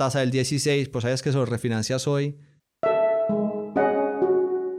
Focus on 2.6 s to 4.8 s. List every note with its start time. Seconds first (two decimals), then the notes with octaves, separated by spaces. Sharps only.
2.83 A4 E5
3.29 G#3
3.76 C#4 G#4 D#5 F#5
4.22 F#4